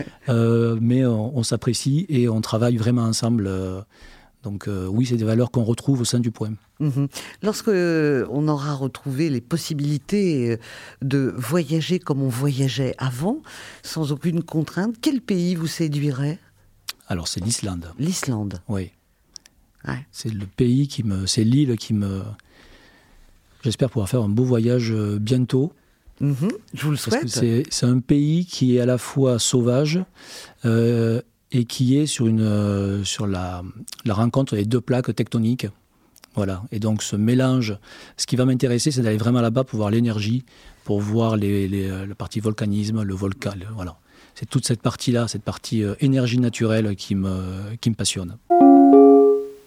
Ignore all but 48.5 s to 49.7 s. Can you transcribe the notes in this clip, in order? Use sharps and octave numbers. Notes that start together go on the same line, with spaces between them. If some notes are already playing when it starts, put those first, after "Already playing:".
Already playing: F4 F5
C#4
C#4
G#4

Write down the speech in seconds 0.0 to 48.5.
euh, mais on, on s'apprécie et on travaille vraiment ensemble. Euh, donc euh, oui, c'est des valeurs qu'on retrouve au sein du point. Mmh. Lorsque euh, on aura retrouvé les possibilités euh, de voyager comme on voyageait avant, sans aucune contrainte, quel pays vous séduirait? Alors c'est l'Islande. L'Islande. Oui. Ouais. C'est le pays qui me, c'est l'île qui me. J'espère pouvoir faire un beau voyage bientôt. Mmh. Je vous le souhaite. C'est un pays qui est à la fois sauvage euh, et qui est sur, une, sur la, rencontre des deux plaques tectoniques. Voilà. Et donc ce mélange, ce qui va m'intéresser, c'est d'aller vraiment là-bas pour voir l'énergie, pour voir les, les, la partie volcanisme, le volcan. Voilà. C'est toute cette partie-là, cette partie énergie naturelle qui me, qui me passionne.